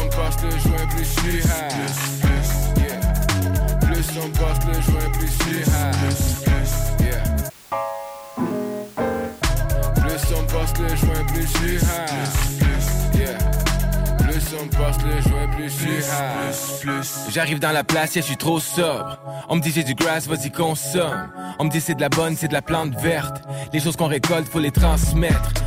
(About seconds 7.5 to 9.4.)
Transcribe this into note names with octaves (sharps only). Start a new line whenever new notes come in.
C#5 E5 G#5 A#5 C6 D6
A2 E3 F3
B2 G#3 D#4
F#1 D#2 A#3 A4 C5